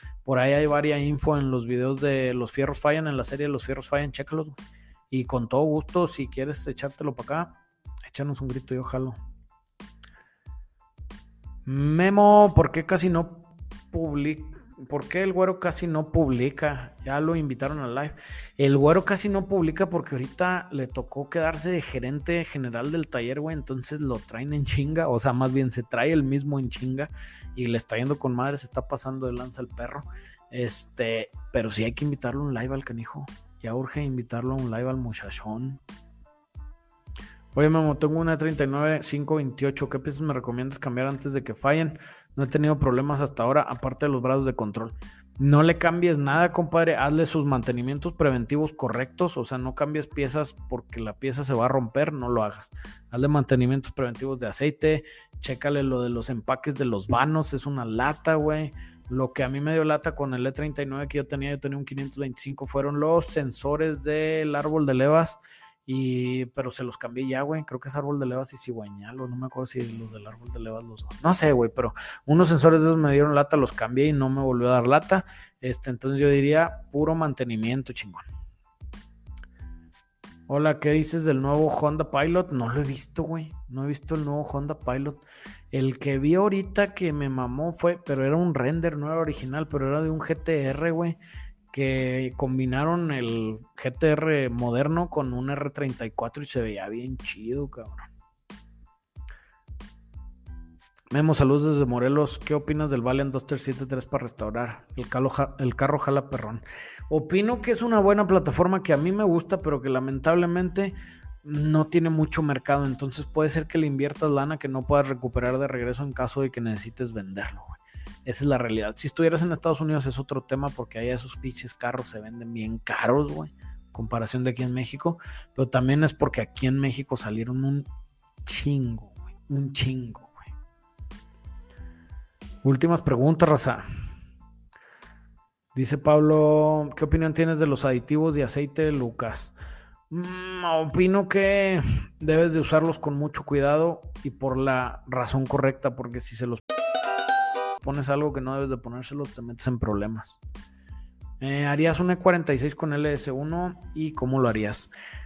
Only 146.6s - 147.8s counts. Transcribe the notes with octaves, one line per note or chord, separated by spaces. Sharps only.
D#5
E5
F#5
G4 B4 D#5 F5
F#5
G5
G4 B4 D#5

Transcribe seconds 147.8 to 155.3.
pones algo que no debes de ponérselos, te metes en problemas. Eh, ¿Harías un E46 con LS1 y cómo lo harías?